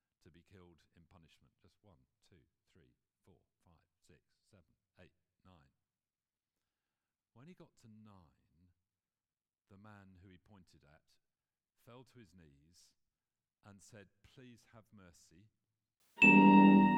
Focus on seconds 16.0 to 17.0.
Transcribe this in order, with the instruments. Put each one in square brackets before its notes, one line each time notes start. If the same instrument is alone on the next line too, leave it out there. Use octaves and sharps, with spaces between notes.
[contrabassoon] E1 [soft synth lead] G3 [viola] A#5 [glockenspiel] E7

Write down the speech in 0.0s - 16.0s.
to be killed in punishment. Just one, two, three, four, five, six, seven, eight, nine. When he got to nine, the man who he pointed at fell to his knees and said, Please have mercy.